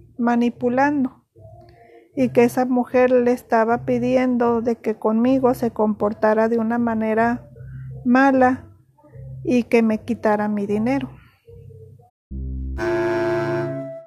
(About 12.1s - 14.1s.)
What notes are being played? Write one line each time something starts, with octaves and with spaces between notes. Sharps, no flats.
C2
A2 C#3 F4 E5